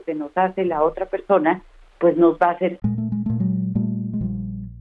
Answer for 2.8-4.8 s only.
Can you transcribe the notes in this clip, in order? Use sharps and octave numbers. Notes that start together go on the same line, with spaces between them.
A#2 G#3
A3
G#3
A#2 A3
F#3 G#3
A#2 G3 A3
G#3
A#1 F3 G3